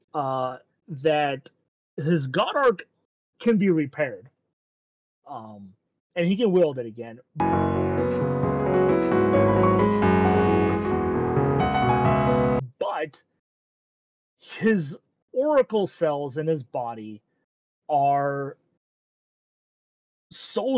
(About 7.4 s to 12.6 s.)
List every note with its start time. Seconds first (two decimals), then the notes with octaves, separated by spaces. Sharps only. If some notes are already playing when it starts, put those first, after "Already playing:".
Already playing: F#1 F#2 E3 G#5 B5
7.53 F#1
7.76 F#3
7.98 B3
8.21 C#3
8.43 C#2 G#4
8.59 G#4
8.66 F#3
8.74 F#4
8.88 B3 E4
9.11 G#2 F#4
9.33 G#1 C#5
9.48 B5
9.56 F#3
9.63 C#6
9.79 G#3 B5
10.02 F#2
10.24 G#1 F#5
10.34 G#4
10.39 F#4
10.47 E3
10.54 F#4
10.69 G#3 G#4
10.85 F#4
10.91 E2
11.00 F#4
11.14 E1
11.36 C#3
11.59 C#2 F#5
11.74 F#5
11.82 B2
11.89 G#5
12.04 C#2 E5
12.27 B3